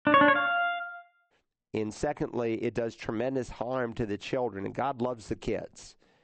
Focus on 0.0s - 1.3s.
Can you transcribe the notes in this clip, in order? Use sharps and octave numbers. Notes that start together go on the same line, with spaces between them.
D4
C#5
D4
C#5
F5